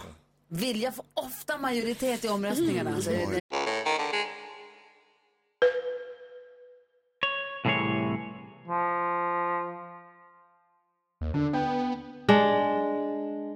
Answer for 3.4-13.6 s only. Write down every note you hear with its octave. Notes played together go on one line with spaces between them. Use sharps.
C#2
A2
D#3
D3
G#3
B4
C#5
C2 A2 C3 E3 G#4 C#5
F3
D#2
D3 D4
B3 G5
G#3 D4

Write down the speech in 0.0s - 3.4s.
Vilja får ofta majoritet i omröstningarna, Mm. alltså, Oj.